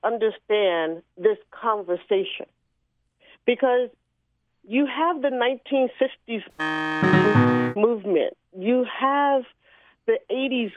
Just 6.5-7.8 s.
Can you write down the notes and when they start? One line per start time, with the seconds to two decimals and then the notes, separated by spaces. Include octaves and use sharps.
6.59 D#3
7.02 D#3 F#3
7.13 F#3
7.24 G#3
7.35 B2
7.46 D#3